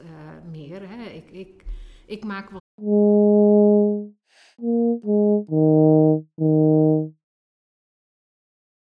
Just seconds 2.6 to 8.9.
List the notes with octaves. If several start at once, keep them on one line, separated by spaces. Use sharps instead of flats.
G#3
A#3
G#3
D#3
D#3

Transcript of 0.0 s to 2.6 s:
eh, meer. Hè. Ik, ik, ik maak wel